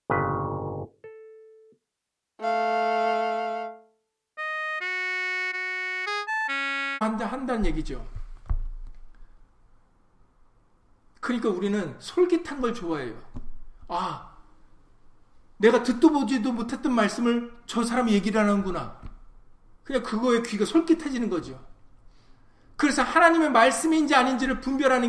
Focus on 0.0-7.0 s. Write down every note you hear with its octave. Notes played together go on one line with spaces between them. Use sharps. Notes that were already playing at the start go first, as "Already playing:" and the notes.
G1 F2 A#2 C#3 B4
A4
A3 F5
D#5
F#4
F#4
G#4
A5
C#4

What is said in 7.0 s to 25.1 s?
한다, 한다는 얘기죠. 그러니까 우리는 솔깃한 걸 좋아해요. 아, 내가 듣도 보지도 못했던 말씀을 저 사람이 얘기를 하는구나. 그냥 그거에 귀가 솔깃해지는 거죠. 그래서 하나님의 말씀인지 아닌지를 분별하는